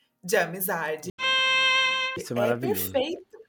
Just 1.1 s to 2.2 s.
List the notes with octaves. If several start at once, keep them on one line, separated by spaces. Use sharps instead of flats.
C5